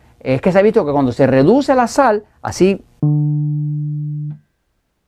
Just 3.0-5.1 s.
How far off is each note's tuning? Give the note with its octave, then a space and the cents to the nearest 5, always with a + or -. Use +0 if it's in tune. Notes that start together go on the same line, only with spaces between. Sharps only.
D3 +25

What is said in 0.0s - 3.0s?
Es que se ha visto que cuando se reduce la sal, así